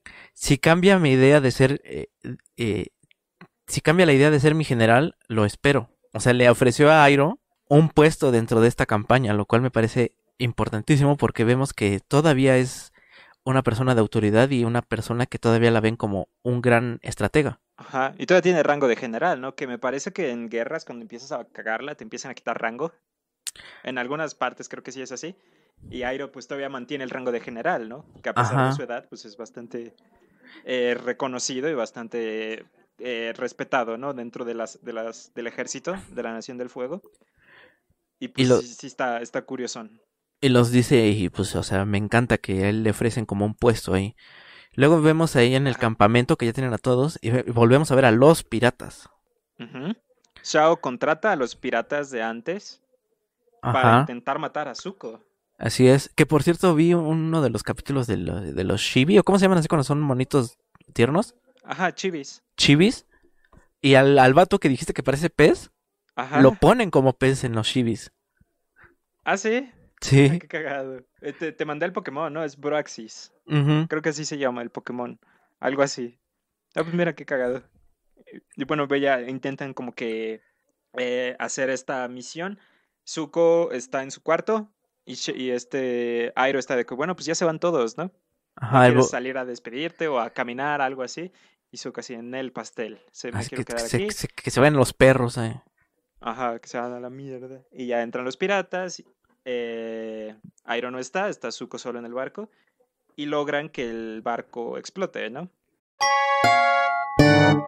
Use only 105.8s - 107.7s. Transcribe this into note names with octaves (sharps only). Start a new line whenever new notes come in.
C#5 G#5 C#6 B6
F5
G#2 D3 D#3 D5 F#5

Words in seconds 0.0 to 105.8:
Si cambia mi idea de ser, eh, eh, si cambia la idea de ser mi general, lo espero. O sea, le ofreció a Airo un puesto dentro de esta campaña, lo cual me parece importantísimo porque vemos que todavía es una persona de autoridad y una persona que todavía la ven como un gran estratega. Ajá. Y todavía tiene rango de general, ¿no? Que me parece que en guerras, cuando empiezas a cagarla, te empiezan a quitar rango. En algunas partes creo que sí es así. Y Airo pues todavía mantiene el rango de general, ¿no? Que a pesar Ajá. de su edad, pues es bastante eh, reconocido y bastante eh, respetado, ¿no? Dentro de las, de las, del ejército de la Nación del Fuego. Y pues lo- sí, sí está, está curiosón. Y los dice, y pues, o sea, me encanta que a él le ofrecen como un puesto ahí. Luego vemos ahí en el campamento que ya tienen a todos y ve- y volvemos a ver a los piratas. Ujú. Shao contrata a los piratas de antes para intentar matar a Zuko. Así es. Que por cierto vi uno de los capítulos de, lo- de los Chibi, o cómo se llaman así cuando son monitos tiernos. Ajá, chivis. Chibis. Y al, al vato que dijiste que parece pez, Ajá. lo ponen como pez en los Chibis. Ah, sí. Sí. Ay, qué cagado. Eh, Te, te mandé el Pokémon, ¿no? Es Broaxis. Ujú. Creo que así se llama el Pokémon. Algo así. Ah, pues mira qué cagado. Y bueno, ya intentan como que eh, hacer esta misión. Zuko está en su cuarto y, y este Airo está de que, bueno, pues ya se van todos, ¿no? ¿No Ajá, quieres bo- salir a despedirte o a caminar, algo así? Y Zuko así en el pastel. Se, me así quiero que, quedar que se, aquí. se- que se vayan los perros. eh. Ajá, que se van a la mierda. Y ya entran los piratas. Eh, Airo no está, está Zuko solo en el barco. Y logran que el barco explote, ¿no?